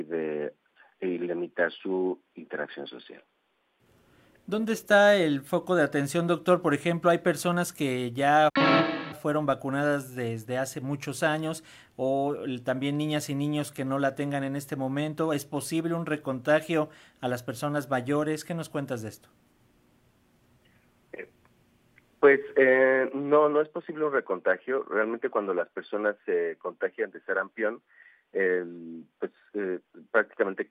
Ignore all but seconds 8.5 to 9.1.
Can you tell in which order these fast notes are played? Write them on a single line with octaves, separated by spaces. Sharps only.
C#4 D#3 E4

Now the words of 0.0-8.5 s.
de y limitar su interacción social. ¿Dónde está el foco de atención, doctor? Por ejemplo, hay personas que ya